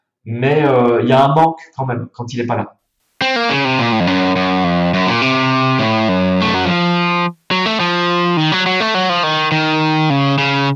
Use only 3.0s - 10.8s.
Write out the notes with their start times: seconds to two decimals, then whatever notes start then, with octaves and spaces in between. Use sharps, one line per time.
3.22 C4
3.36 A#3
3.50 C#3
3.65 C3
3.79 A#2
3.93 A2
4.00 F2
4.07 F#2
4.36 F#2
4.64 F2
4.94 F#2
5.07 A#2
5.22 C3
5.79 A2
6.08 F#2
6.42 A3
6.54 F#3
6.65 F3
7.51 F#3
7.66 A3
7.80 F3
8.37 D#3
8.52 F#3
8.66 F#3
8.80 A3
8.95 F#3
9.09 F3
9.23 D#3
9.52 D#3
10.10 C#3
10.38 C#3